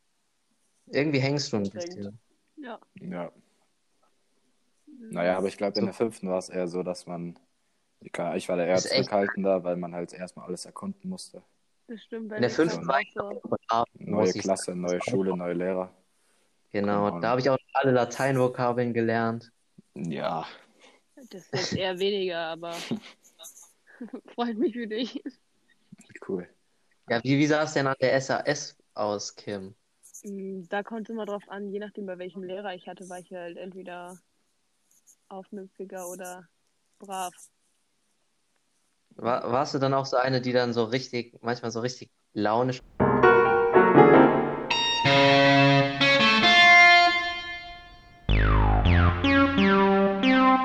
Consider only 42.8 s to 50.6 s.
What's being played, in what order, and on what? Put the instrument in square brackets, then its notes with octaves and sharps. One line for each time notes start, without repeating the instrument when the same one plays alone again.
[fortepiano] C2 B2 G#3
F#4 A#4 B4 C#6
A#4 G5
F#3 A#3 F#4 A4 C#5 E5
D3 E3 C#4 F#4 G#4 A4
A#3 C4 D#4 E4 G4 A4
[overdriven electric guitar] A#5
C#3
C#4
A3
F4
[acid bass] G#1
F2
C#4
G3
C4